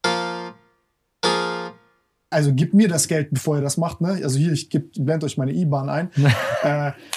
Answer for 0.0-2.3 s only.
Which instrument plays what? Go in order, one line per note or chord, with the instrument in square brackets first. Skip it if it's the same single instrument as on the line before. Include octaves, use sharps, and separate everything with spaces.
[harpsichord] F3 A#3 F4
F3 A#3 F4 G#4